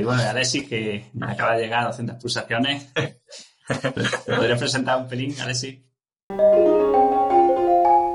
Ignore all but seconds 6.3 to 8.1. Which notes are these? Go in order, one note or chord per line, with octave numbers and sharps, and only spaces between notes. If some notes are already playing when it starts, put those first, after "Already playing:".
Already playing: G3
D#5
F4 G#4
D#4
C#4 G#4
C4 G5
C#4 G5
F4 G5
C5
F4
F5
G#5